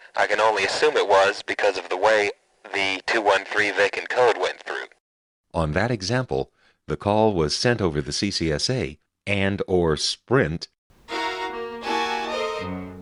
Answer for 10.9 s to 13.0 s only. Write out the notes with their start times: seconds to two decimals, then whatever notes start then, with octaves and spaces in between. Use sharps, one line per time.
11.09 E4 F#4 A#4 F5 A#5
11.51 A#3
11.84 A#3 E4 F#4 G4 G#5 A5
12.30 A4 A#4 C5 D#5
12.62 F#2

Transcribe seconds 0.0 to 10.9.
I can only assume it was because of the way the 213 vacant code went through. On that example, the call was sent over the CCSA and or Sprint